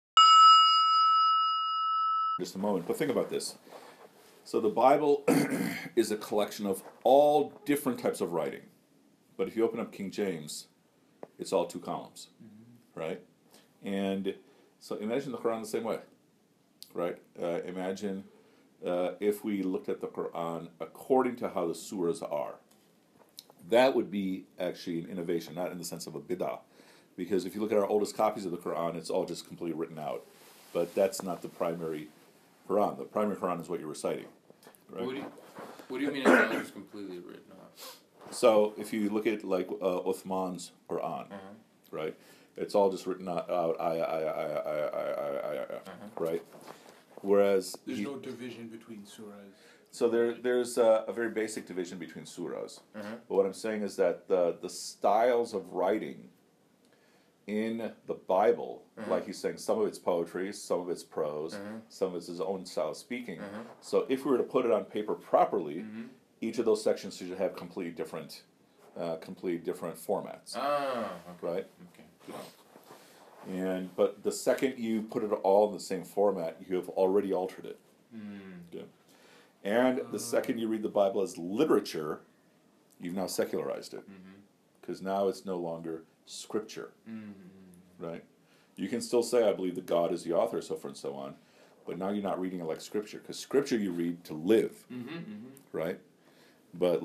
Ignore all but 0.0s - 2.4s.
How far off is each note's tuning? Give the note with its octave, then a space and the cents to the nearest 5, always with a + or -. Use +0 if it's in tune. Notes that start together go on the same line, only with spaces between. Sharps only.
E6 -15